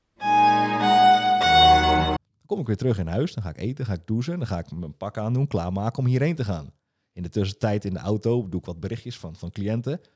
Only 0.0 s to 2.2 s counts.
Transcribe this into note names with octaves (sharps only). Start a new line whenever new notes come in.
A#2 G#3 D#4 G#5
F#5
D#2 D#3 F#3 F#5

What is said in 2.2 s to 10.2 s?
Kom ik weer terug in huis, dan ga ik eten, ga ik douchen, dan ga ik mijn pak aandoen, klaarmaken om hierheen te gaan. In de tussentijd in de auto doe ik wat berichtjes van, van cliënten.